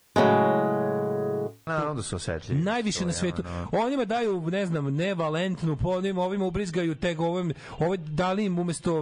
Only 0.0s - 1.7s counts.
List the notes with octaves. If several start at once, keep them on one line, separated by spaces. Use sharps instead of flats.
A2 C#3 F#3 G#3